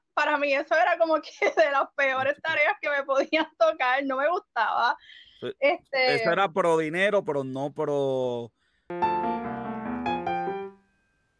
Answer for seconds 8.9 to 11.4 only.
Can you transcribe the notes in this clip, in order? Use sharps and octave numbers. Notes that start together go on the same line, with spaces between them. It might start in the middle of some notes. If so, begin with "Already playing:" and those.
Already playing: F3
D2 A5
A#3
C2
A3
E2
F3 G#5
F3 G5
G3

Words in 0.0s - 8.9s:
para mí eso era como que de las peores tareas que me podían tocar, no me gustaba. Este, eso era pro dinero, pero no pro